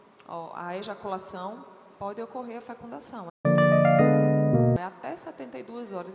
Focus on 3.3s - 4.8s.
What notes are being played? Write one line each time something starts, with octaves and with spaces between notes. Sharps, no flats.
D3 F3 A#3 D5
D5
D#5
F5
D3 G#3 B3 D#5
B2 A#3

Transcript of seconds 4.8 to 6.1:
É até 72 horas.